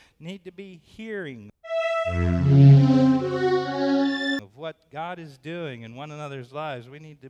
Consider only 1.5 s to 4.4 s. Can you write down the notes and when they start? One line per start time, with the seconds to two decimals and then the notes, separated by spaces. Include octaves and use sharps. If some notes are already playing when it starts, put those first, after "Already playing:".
1.62 E5
2.04 F2
2.37 C#3
2.70 C4
3.19 F#4
3.62 C#4
3.97 A6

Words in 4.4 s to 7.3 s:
of what God is doing in one another's lives. We need to